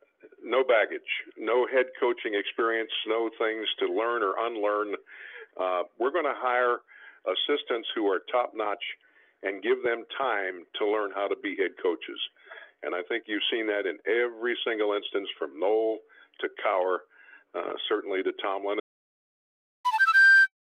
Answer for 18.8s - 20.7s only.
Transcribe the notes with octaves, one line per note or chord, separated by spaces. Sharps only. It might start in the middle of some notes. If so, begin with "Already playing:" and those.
B5
A5
G6
E6
G6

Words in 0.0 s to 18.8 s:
no baggage, no head coaching experience, no things to learn or unlearn. Uh, we're going to hire assistants who are top notch and give them time to learn how to be head coaches. And I think you've seen that in every single instance from Noll to Cowher, uh, certainly to Tomlin.